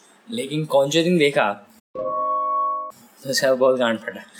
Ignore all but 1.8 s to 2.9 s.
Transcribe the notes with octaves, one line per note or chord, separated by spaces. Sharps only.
C5 D#5 C#6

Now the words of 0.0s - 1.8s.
लेकिन कॉन्जरिंग देखा